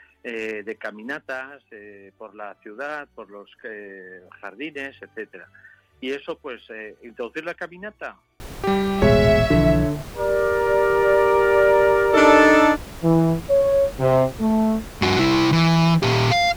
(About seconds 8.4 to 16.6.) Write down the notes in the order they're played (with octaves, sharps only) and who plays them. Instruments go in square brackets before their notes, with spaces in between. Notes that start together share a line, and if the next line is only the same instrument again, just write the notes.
[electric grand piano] G3 G4
[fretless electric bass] D#1 A1 B2 [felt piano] G#3 [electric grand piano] C#5 [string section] E5
[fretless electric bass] B1 E3 F3 [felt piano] D3
[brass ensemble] G4 A#4 D5
[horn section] D4 D#4 A4
[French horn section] E3
C#5
C3
A3
[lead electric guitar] G2 F#4
C2 E4
E3
A#2 G4
F5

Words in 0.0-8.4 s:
eh, de caminatas eh, por la ciudad, por los jardines, etcétera. Y eso, pues, introducir la caminata,